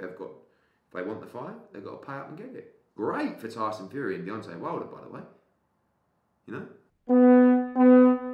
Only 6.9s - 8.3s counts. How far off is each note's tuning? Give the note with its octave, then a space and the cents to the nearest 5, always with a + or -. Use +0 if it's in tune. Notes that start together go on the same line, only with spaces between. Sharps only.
B3 +20
B3 +35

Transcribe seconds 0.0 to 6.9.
They've got, if they want the fight, they've got to pay up and get it. Great for Tyson Fury and Deontay Wilder, by the way. You know,